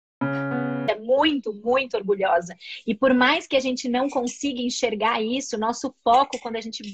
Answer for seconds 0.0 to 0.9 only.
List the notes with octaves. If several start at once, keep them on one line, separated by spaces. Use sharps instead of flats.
C#3
B3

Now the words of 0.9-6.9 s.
é muito, muito orgulhosa. E por mais que a gente não consiga enxergar isso, nosso foco quando a gente